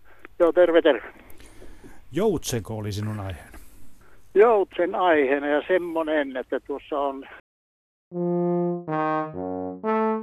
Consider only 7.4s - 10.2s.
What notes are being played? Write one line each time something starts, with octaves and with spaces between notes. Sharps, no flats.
F3
D#3
F#2
A3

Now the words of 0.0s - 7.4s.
Joo, terve, terve. Joutsenko oli sinun aiheena? Joutsen aiheena ja semmoinen, että tuossa on